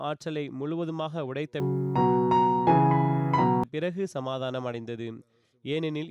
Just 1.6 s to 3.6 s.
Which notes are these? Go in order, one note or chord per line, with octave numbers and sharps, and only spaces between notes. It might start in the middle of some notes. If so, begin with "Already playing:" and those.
Already playing: C#3 F#3
B2 F#3 A#5
A#5
C#3 E3 G#5
B5
B5
B2 F#3 A#5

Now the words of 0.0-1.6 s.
ஆற்றலை முழுவதுமாக உடைத்த